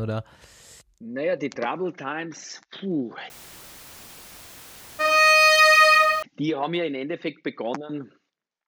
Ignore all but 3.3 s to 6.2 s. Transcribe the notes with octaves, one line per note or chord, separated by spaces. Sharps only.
D#5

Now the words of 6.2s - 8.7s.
die haben ja im Endeffekt begonnen,